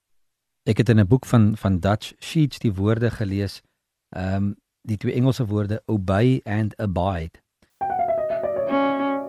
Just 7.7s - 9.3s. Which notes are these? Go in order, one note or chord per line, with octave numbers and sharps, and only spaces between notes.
G5
F#5
F5
E5
D#5
E5
D5
C#5
C#4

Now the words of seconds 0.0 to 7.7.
Ek het in 'n boek van van Dutch Sheets die woorde gelees. Ehm um, die twee Engelse woorde obey and abide.